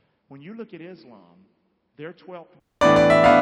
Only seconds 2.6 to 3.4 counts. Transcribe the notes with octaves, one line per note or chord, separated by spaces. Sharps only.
A2 E3 B3 D4 D5
D5
E5
E3 B3 D4 F5